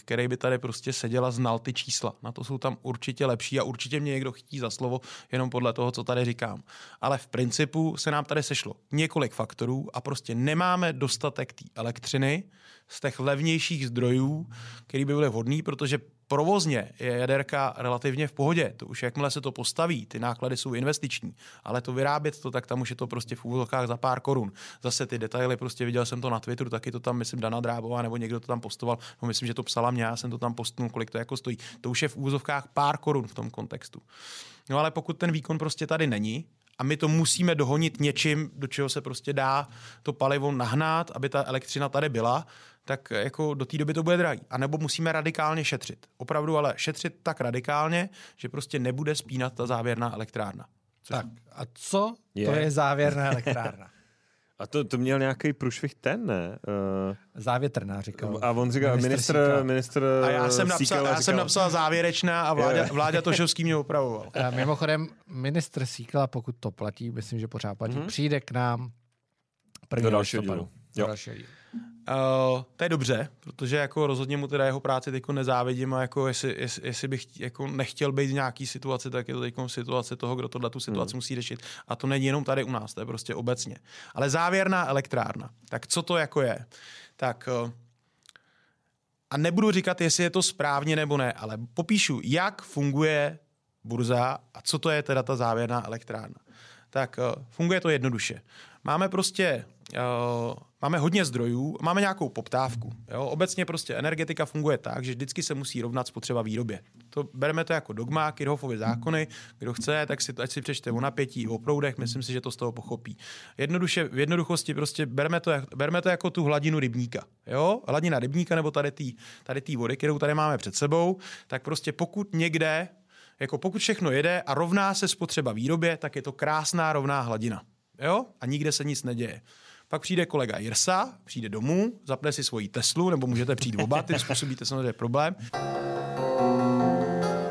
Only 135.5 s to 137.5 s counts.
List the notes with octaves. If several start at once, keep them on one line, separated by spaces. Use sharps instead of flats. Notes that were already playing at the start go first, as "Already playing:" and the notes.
C#2 G4
C#2
C#2
C3
B2
B2
F2
F2
G3 G#4